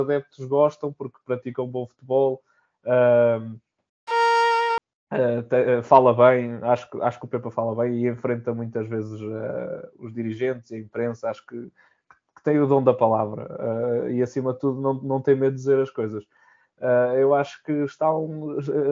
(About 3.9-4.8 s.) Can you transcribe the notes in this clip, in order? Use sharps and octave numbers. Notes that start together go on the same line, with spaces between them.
A#4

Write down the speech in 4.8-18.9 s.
Uh, fala bem, acho que, acho que o Pepa fala bem e enfrenta muitas vezes uh, os dirigentes e a imprensa, acho que, que tem o dom da palavra uh, e acima de tudo não, não tem medo de dizer as coisas. Eu acho que está um,